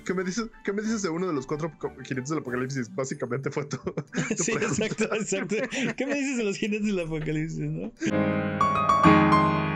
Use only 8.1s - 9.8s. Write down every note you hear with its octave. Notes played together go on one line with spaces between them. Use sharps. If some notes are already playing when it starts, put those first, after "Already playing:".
Already playing: G2 D#3 G#3 C4 D#4
C#6
D#6
C#6
F2 D#3 G#3 C#6
C6